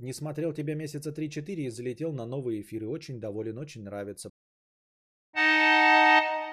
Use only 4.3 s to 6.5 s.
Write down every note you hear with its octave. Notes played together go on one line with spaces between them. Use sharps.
D#4 D#5 F#5 A5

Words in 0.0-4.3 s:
Не смотрел тебя месяца 3-4 и залетел на новые эфиры. Очень доволен, очень нравится.